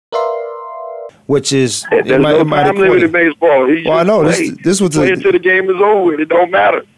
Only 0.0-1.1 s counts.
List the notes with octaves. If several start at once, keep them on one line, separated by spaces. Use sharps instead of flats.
A#4 B4 D5 E5 F5 C6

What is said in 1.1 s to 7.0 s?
which is it There's might- no time limit in baseball. You Well, I know play. this this was play until the game is over. It don't matter.